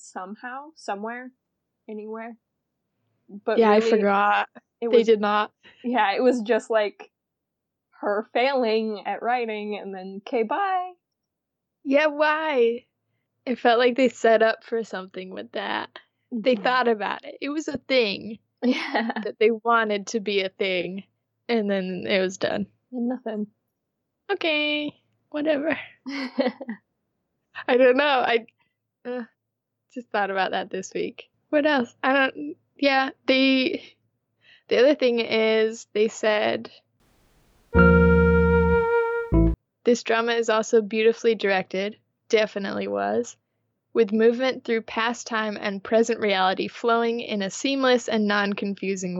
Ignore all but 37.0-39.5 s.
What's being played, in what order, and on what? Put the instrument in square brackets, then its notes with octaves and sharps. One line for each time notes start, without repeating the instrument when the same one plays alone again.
[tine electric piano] D#2 F3 F6 [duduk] A#4
[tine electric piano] A1 E4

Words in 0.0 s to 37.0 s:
somehow, somewhere, anywhere. But yeah, I forgot. It They was did not. yeah, it was just like her failing at writing and then okay, bye. Yeah, why? It felt like they set up for something with that. They thought about it. It was a thing Yeah. that they wanted to be a thing, and then it was done. Nothing. Okay, whatever. I don't know. I uh, just thought about that this week. What else? I don't. Yeah, the the other thing is they said